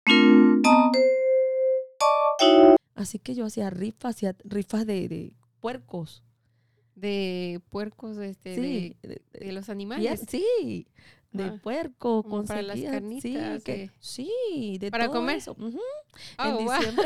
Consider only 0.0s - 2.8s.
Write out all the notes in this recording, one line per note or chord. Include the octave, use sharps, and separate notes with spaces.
A3 C4 D4 F4 A#4
B3 C4 D#5 A5 A#5 D#6
C5
D5 D#5 A5 C#6 D6
D#4 E4 F#4 C#5 E5 G5